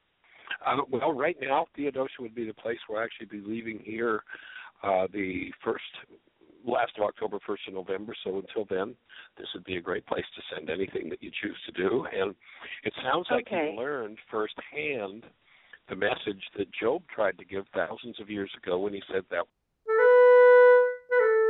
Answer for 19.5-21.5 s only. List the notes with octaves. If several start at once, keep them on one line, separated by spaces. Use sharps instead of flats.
A4
B4
B4
A4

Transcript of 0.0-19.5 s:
Uh, well, right now, Theodosia would be the place where I actually be leaving here uh, the first, last of October, first of November. So until then, this would be a great place to send anything that you choose to do. And it sounds like Okay. you learned firsthand the message that Job tried to give thousands of years ago when he said, That